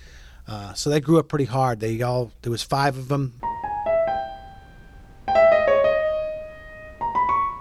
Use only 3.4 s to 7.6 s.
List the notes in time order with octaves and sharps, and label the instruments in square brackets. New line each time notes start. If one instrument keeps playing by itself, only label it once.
[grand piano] A#5
G#5
E5
G5
G5
E5
D#5
C#5
D#5
A#5
B5
C#6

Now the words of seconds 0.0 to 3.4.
Uh, so they grew up pretty hard. They all there was five of them.